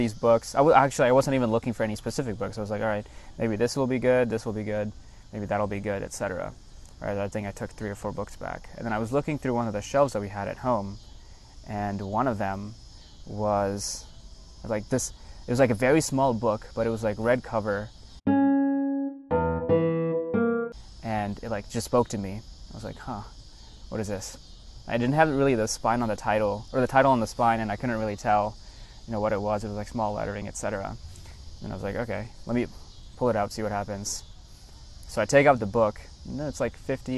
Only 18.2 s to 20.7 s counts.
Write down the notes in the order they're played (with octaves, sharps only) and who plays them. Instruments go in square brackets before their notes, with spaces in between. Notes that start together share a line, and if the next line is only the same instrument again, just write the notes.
[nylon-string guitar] C#4
E2
E3
A#3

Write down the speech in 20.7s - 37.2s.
and it like just spoke to me. I was like, huh, what is this? I didn't have really the spine on the title or the title on the spine, and I couldn't really tell, you know, what it was. It was like small lettering, etc. And I was like, okay, let me pull it out, see what happens. So I take out the book. it's like 50